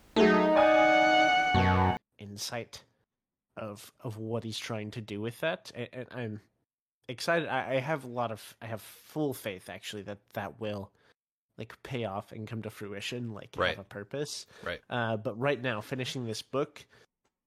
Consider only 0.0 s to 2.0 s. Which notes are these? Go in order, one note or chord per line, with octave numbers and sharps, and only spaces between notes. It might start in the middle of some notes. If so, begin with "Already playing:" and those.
F#3 G#3 A3 D#4
D5 F#5 G#5 D#6
F#2 B2